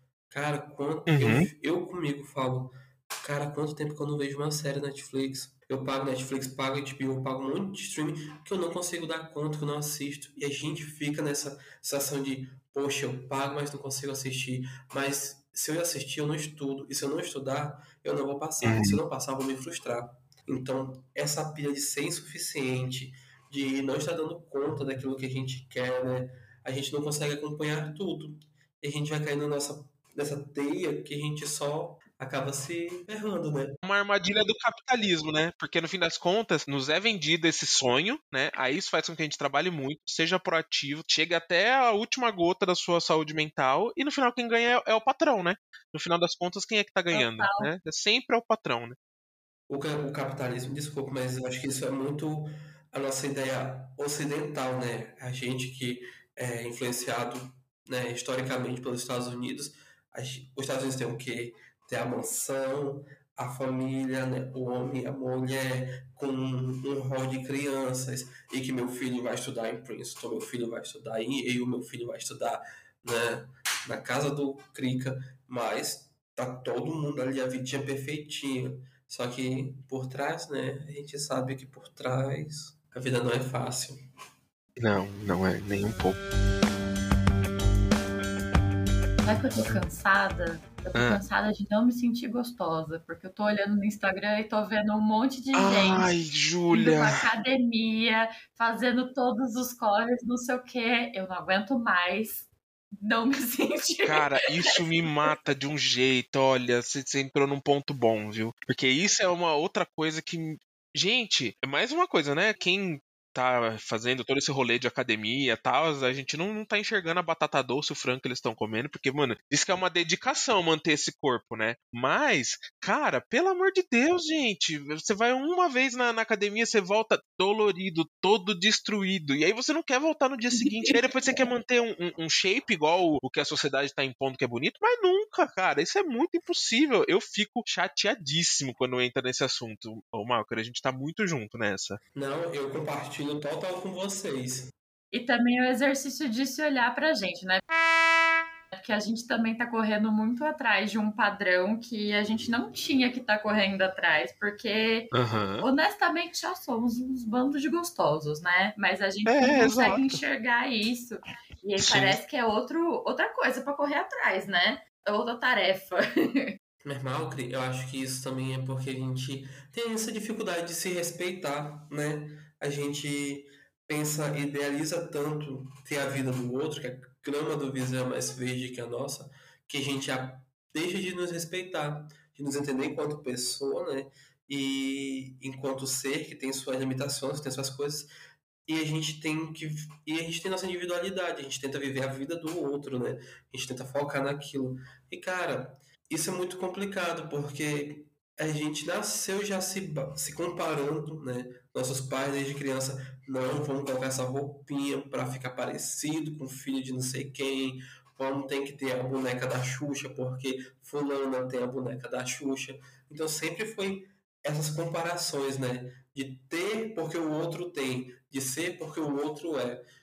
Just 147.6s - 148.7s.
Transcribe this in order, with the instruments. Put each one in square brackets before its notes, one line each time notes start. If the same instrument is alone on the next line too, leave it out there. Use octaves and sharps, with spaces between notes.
[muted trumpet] E4